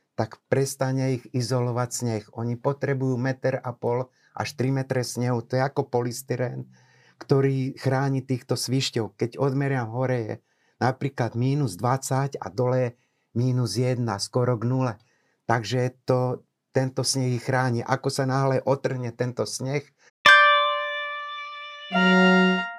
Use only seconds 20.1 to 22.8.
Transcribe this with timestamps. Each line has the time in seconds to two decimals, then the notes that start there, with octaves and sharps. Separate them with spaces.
20.26 D5 C6 G6
21.93 F#3 F5 A#5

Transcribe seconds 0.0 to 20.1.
tak prestane ich izolovať sneh. Oni potrebujú meter a pol až 3 metre snehu. To je ako polystyrén, ktorý chráni týchto svišťov. Keď odmeriam hore je napríklad minus 20 a dole minus 1, skoro k nule. Takže to, tento sneh ich chráni. Ako sa náhle otrhne tento sneh